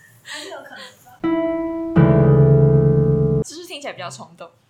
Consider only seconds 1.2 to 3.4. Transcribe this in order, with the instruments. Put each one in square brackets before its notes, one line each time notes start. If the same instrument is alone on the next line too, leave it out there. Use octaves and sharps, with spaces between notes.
[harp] E4
D2 C#3 E3 G#3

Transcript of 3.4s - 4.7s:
只是听起来比较冲动，